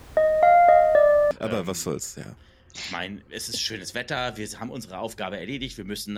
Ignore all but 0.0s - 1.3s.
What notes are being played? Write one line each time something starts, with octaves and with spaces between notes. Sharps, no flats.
D#5
F5
D#5
D5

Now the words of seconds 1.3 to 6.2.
aber ähm, was soll's, ja. Ich meine, es ist schönes Wetter, wir haben unsere Aufgabe erledigt, wir müssen